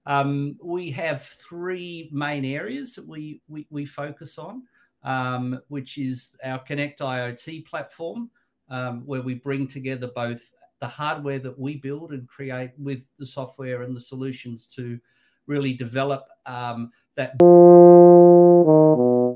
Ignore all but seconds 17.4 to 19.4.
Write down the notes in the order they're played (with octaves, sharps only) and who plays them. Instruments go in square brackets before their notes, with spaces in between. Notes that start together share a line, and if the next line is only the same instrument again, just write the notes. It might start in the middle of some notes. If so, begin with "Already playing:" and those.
Already playing: [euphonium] F3
D#3
B2